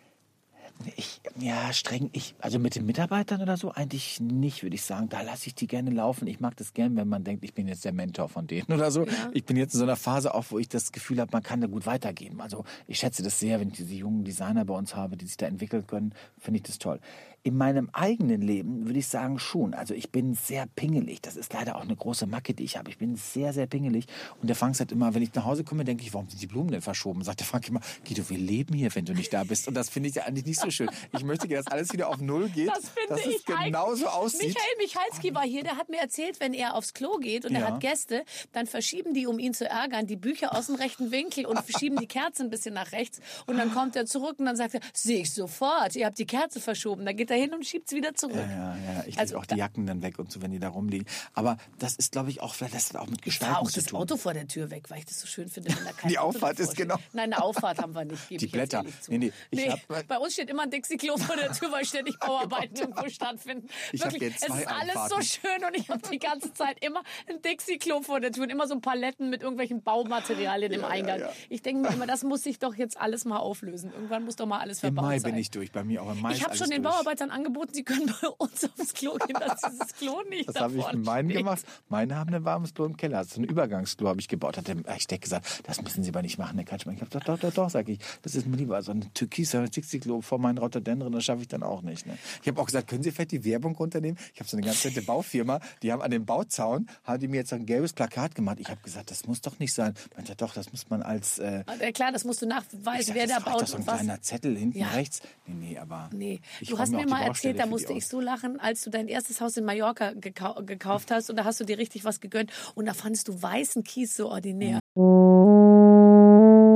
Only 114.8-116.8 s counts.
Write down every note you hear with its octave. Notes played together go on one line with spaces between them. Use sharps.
F#3
G#3
A3